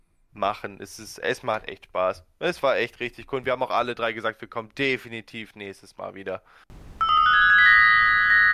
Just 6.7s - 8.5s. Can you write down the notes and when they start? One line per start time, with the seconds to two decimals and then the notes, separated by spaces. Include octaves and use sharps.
7.01 E6
7.09 D#6
7.17 E6
7.26 F#6
7.33 G#6
7.42 F#6
7.50 G#6
7.58 B6
7.66 A#6
8.30 A#6